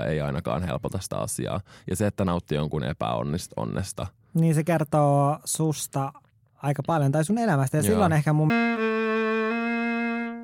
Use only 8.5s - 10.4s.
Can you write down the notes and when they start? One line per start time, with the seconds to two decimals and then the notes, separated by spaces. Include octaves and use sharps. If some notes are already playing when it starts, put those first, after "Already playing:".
Already playing: A#3
8.78 A3
9.50 A#3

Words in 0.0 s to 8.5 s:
ei ainakaan helpota sitä asiaa. Ja se, että nauttii jonkun epäonnesta. Niin se kertoo susta aika paljon tai sun elämästä. Ja Joo. silloin ehkä mun